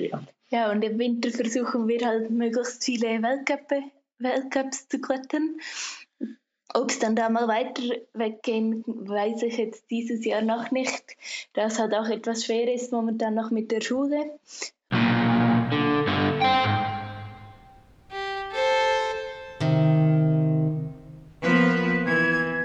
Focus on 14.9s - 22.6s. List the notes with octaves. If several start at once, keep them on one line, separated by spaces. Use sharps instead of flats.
B1 A#2
D3
G2 D3
C5 G5
G#2
G4
A4 C5
C3 D#3
F3 A#3 B3 B4
E3 G#6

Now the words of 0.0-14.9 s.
Ja. ja, und im Winter versuchen wir halt möglichst viele Weltcups zu klettern. Ob es dann da mal weiter weggehen, weiß ich jetzt dieses Jahr noch nicht. Das hat auch etwas schwer ist momentan noch mit der Schule.